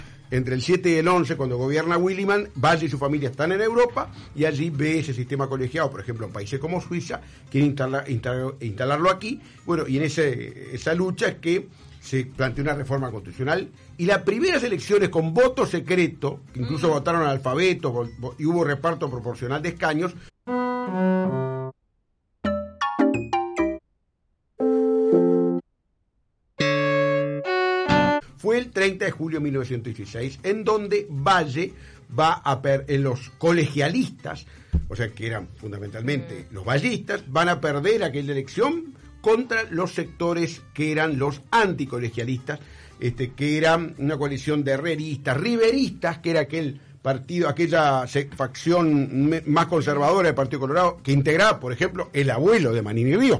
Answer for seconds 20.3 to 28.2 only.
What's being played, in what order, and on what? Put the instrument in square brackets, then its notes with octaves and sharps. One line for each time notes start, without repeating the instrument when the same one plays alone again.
[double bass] B3
F#3
C3
[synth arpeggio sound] E2 G#3 D5 E6
G#5 A#5 C#6 F6 A6
A#3 C#4 D#4 G4 D5
D2 A#2 D#7
F4 G5 A#5
C2 E4 G4 D#5 B6 D7
[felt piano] C4 [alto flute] A4
[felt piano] F3 C4
[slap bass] D3 [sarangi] C#5
[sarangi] F#4
[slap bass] F#1 B1 F#2 [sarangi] D4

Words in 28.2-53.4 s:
fue el 30 de julio de 1916, en donde Valle va a per en los colegialistas, o sea que eran fundamentalmente los vallistas, van a perder aquella elección contra los sectores que eran los anticolegialistas, este, que eran una coalición de herreristas, riveristas, que era aquel partido, aquella facción más conservadora del Partido Colorado, que integraba, por ejemplo, el abuelo de Manini Ríos,